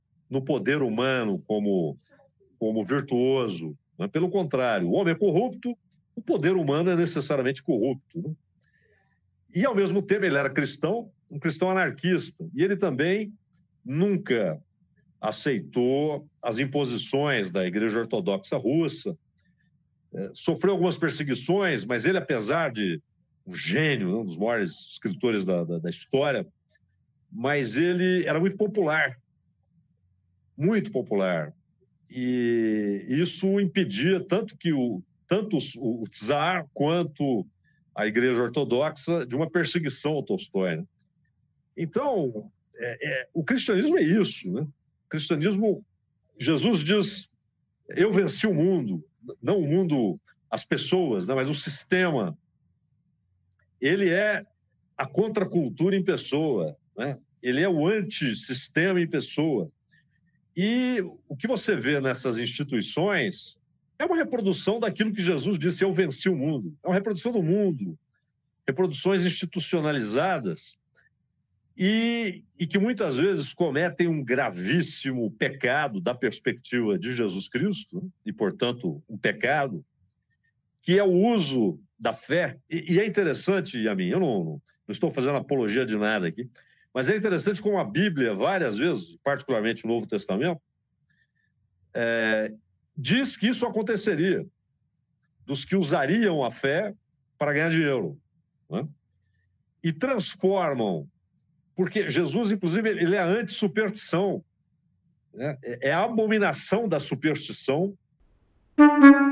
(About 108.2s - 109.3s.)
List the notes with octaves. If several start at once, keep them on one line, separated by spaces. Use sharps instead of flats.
D4
C#4